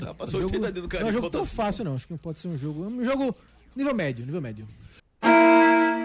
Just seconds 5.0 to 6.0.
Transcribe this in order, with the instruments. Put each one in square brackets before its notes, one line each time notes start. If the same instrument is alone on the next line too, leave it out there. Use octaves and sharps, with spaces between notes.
[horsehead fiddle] A#3 E4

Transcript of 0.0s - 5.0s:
passou jogo, 80 dias do Caribe, não é um jogo tão fácil, não. Acho que pode ser um jogo. Um jogo nível médio, nível médio.